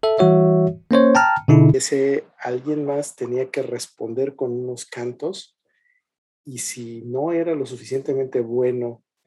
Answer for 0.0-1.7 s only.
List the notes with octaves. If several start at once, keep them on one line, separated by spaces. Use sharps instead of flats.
A4 E5
E3 G3 F#4 C#5 E5
A#3 C#4 C5 C#5
G5 A5 A#5 F6
B2 D3 D#4 E4 G#4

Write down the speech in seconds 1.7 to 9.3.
ese alguien más tenía que responder con unos cantos y si no era lo suficientemente bueno